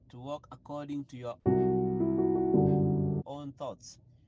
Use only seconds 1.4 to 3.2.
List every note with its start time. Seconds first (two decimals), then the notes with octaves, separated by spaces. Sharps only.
1.46 C2 C3 F#3 F#4
2.00 E4
2.18 F#4
2.35 F#4
2.54 G1 F#2 D3 G3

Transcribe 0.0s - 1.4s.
to walk according to your